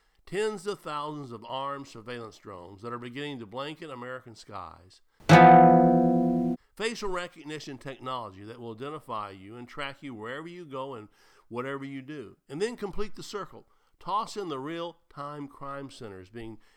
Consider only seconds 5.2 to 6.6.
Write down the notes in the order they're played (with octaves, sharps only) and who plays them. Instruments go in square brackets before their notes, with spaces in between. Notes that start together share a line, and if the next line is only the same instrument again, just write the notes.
[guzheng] E3 F3 B3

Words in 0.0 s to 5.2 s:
tens of thousands of armed surveillance drones that are beginning to blanket American skies,